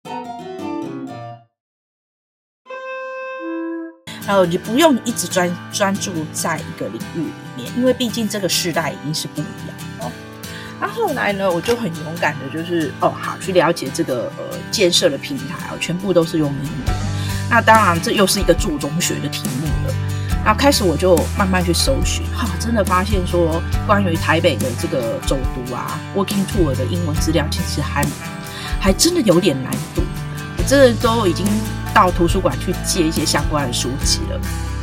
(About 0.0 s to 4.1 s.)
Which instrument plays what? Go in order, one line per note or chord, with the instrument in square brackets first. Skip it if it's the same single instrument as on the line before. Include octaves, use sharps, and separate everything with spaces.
[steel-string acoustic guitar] B3 A4 B4 D#5 A5 A#5
A#4 F5
F4 F#4 E5
D4 E4 A4 B4 D5
C3 B3 C#4
A#2 D5 F5
[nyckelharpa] C5
[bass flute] E4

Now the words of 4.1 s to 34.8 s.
然后你不用一直专专注在一个领域里面，因为毕竟这个时代已经是不一样哦。那后来呢，我就很勇敢的，就是哦好去了解这个呃建设的平台哦，全部都是用英文。那当然这又是一个做中学的题目了。然后开始我就慢慢去搜寻，哈，真的发现说关于台北的这个走读啊，working tour 的英文资料其实还。还真的有点难度，我真的都已经到图书馆去借一些相关的书籍了，